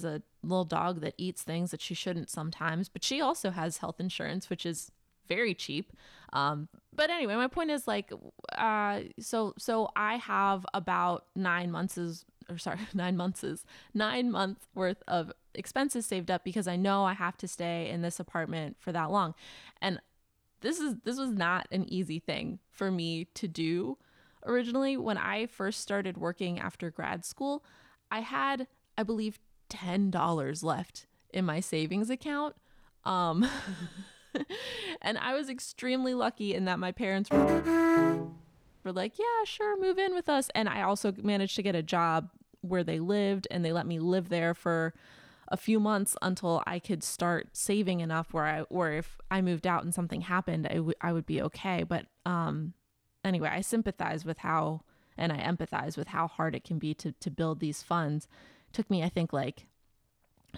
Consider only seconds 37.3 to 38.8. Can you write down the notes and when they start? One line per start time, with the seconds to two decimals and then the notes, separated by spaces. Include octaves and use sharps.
37.31 D2 D3 G3 C#4 D4
37.48 E4
37.64 E4
37.96 C#3 E3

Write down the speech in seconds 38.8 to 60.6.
were like, yeah, sure, move in with us. And I also managed to get a job where they lived and they let me live there for a few months until I could start saving enough where I, or if I moved out and something happened, I, w- I would be okay. But um, anyway, I sympathize with how, and I empathize with how hard it can be to, to build these funds. It took me, I think, like a